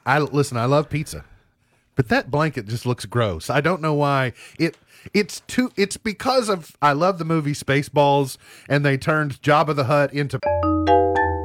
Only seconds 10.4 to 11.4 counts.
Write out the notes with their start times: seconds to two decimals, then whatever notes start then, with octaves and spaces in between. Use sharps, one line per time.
10.43 F2 D5
10.63 D#4
10.87 G4 B4 F5 G#5
11.15 E2 A5 A6